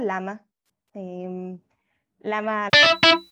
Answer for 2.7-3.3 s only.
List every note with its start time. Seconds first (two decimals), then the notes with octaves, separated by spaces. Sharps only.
2.74 D4
2.83 E4
3.04 E4